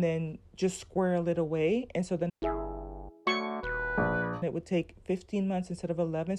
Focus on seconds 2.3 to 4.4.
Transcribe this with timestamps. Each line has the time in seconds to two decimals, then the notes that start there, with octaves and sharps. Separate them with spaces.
2.42 G1 E4 G#4 E5
3.27 D3 A3 F#4 C#6 D6
3.63 D#1 B4
3.98 A#1